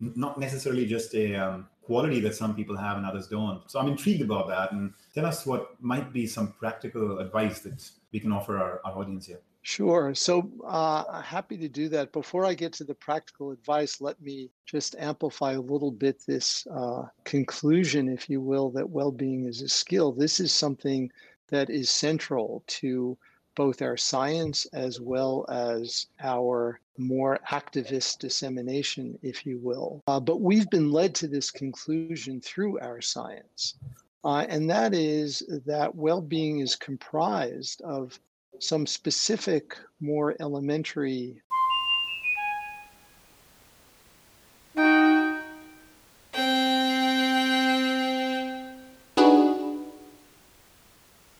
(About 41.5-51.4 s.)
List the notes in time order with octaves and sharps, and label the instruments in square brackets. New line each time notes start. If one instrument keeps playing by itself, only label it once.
[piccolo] C6
F7
E7
D#7
G#5
[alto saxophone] D#4 [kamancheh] F#4 G5
[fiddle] C4 G5
[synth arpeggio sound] D4 D#4 F#4 G#4 B4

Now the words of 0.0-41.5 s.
not necessarily just a um, quality that some people have and others don't. So I'm intrigued about that. And tell us what might be some practical advice that we can offer our, our audience here. Sure. So uh, happy to do that. Before I get to the practical advice, let me just amplify a little bit this uh, conclusion, if you will, that well being is a skill. This is something that is central to both our science as well as our more activist dissemination, if you will. Uh, but we've been led to this conclusion through our science. Uh, and that is that well being is comprised of some specific, more elementary